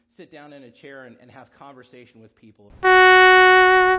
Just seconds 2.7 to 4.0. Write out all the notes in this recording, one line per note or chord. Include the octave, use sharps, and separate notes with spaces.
F#4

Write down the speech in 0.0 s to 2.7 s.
sit down in a chair and, and have conversation with people.